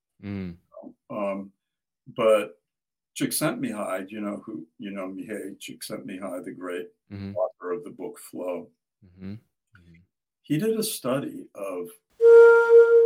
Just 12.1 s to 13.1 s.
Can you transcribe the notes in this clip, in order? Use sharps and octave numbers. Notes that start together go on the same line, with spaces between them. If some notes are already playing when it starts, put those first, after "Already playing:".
A#4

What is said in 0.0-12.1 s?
mm. um, but Csikszentmihalyi, you know who you know Mihaly Csikszentmihalyi, the great mm-hmm. author of the book Flow. Mm-hmm. Mm-hmm. He did a study of